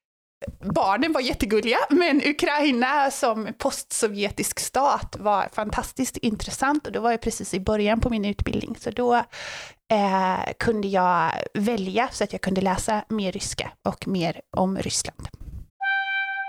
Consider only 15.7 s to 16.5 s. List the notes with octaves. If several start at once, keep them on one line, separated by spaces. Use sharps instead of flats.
G5